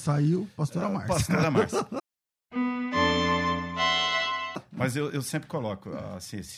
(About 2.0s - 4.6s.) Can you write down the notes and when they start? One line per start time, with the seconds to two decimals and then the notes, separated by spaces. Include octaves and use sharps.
2.52 B3
2.93 F2 D4 A4 C6 A6
3.77 E5 F#5 C6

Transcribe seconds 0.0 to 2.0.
Saiu pastora é, Márcia. Pastora Márcia.